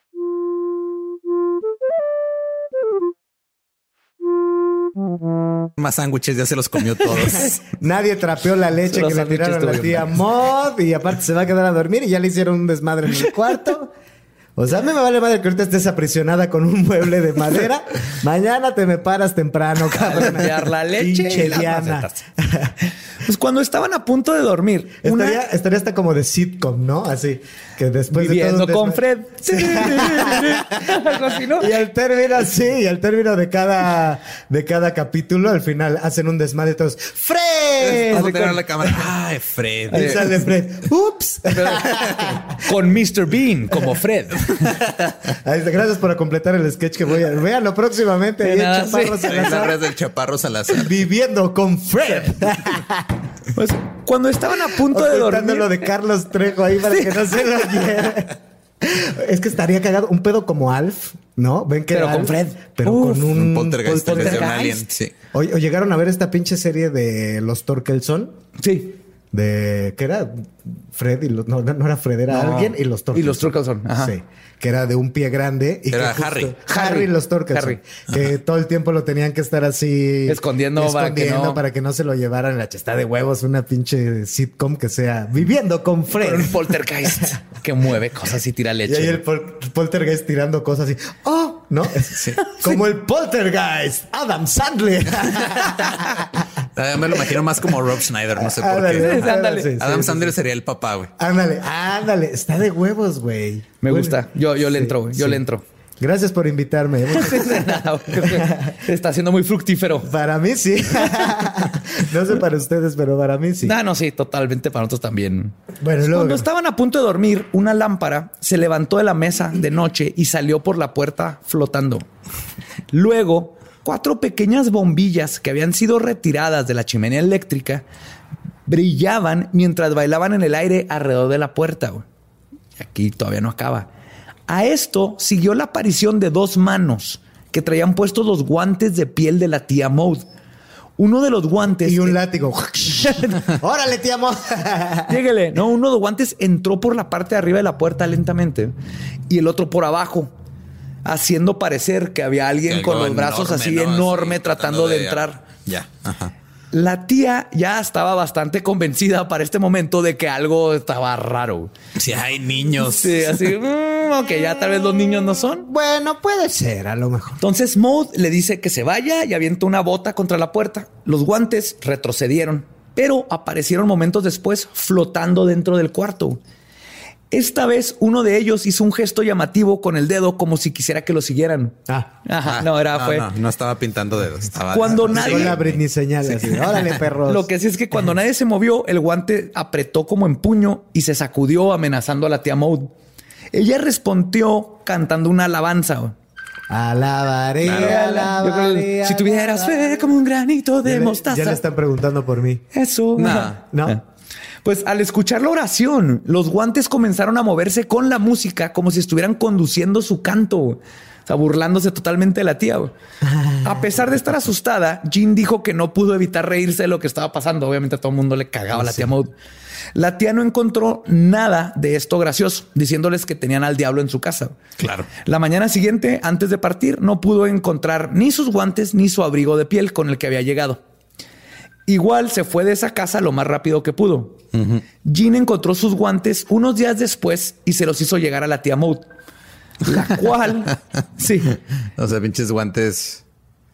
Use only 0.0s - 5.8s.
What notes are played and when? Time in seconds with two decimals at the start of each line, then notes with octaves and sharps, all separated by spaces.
0.14 F4
1.25 F4
1.62 A4
1.81 C5
1.90 E5
1.99 D5
2.73 C5
2.83 A4
2.92 G4
3.00 F4
4.21 F4
4.95 G3
5.07 F3
5.20 E3